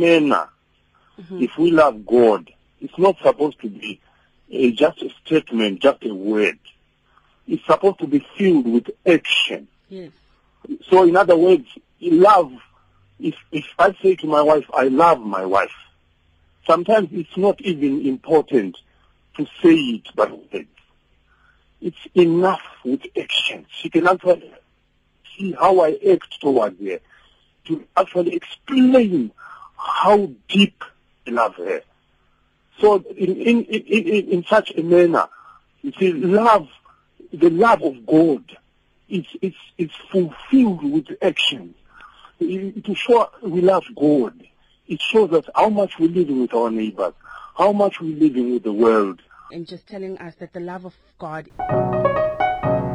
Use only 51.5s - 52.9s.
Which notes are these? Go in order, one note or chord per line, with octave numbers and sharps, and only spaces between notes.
F#5
C#2 B2 F#3 D#5
D#5
C#5
D#5
F#5
C#2 B2 F#3 D#5